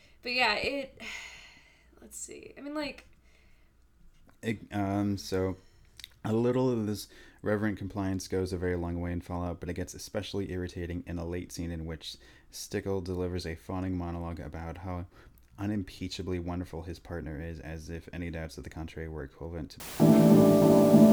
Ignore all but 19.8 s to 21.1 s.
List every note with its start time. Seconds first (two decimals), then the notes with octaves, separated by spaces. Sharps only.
20.00 A1 A2 E3 D4
20.30 A1 A2 E3 D4
20.61 A1 A2 E3 D4
20.93 A2 E3 D4